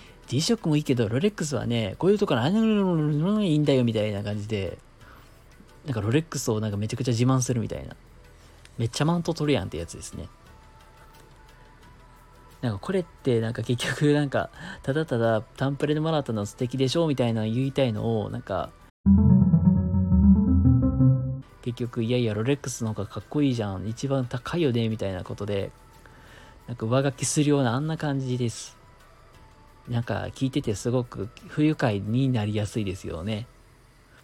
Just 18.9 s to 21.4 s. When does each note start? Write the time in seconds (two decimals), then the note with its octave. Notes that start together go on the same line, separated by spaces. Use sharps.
19.05 E2 G3
19.18 A3
19.23 C3
19.29 F#3
19.41 F#2 E3
19.53 E3
19.65 F#3
19.76 F#2 F#3
19.94 F#3
20.12 D#2 F#3
20.23 G3
20.35 A3
20.47 E2 C4
20.65 B2 C4
20.82 C2 C4
20.99 C3 C4